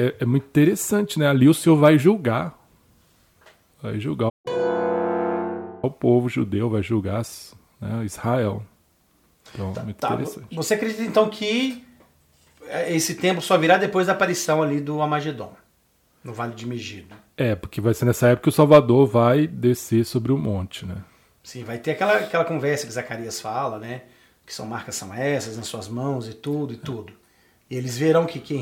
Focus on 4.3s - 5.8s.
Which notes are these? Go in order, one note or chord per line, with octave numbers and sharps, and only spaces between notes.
F#2 A2 F4 B4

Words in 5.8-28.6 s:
o povo judeu, vai julgar né, Israel. Então, tá, muito tá. interessante. Você acredita então que esse tempo só virá depois da aparição ali do Amagedon, no Vale de Megido? É, porque vai ser nessa época que o Salvador vai descer sobre o monte, né? Sim, vai ter aquela, aquela conversa que Zacarias fala, né? Que são marcas são essas nas suas mãos e tudo e tudo. E eles verão que quem